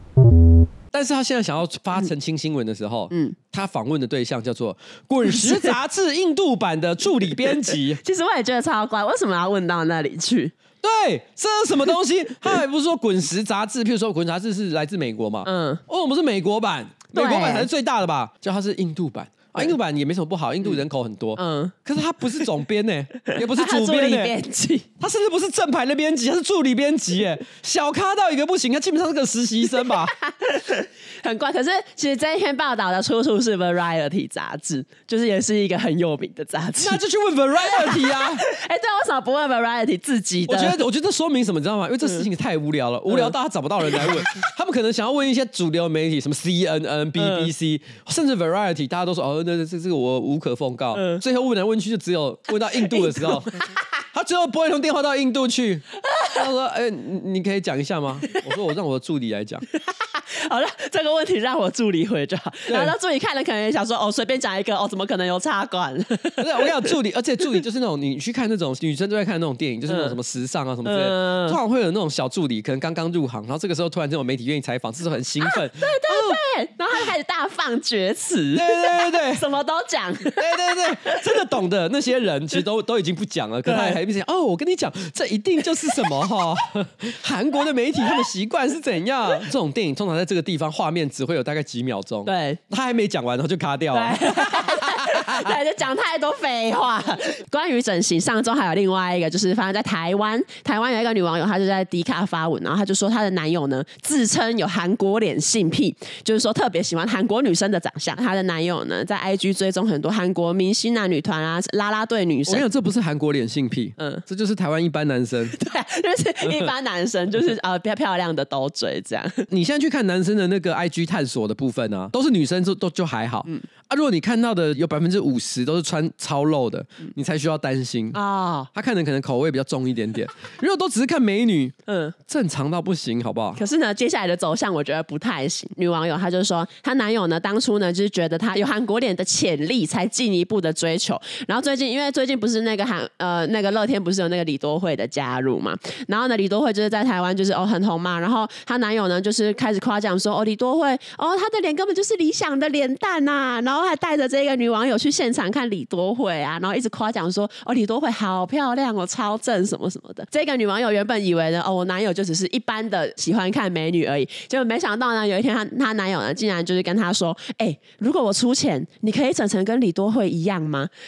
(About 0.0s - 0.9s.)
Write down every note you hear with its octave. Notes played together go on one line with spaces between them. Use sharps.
C3
A#2
E2